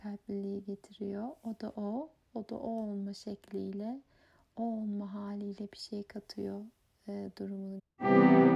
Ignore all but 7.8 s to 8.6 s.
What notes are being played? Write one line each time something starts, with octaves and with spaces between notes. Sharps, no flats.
C3 E3 G3 B3 G4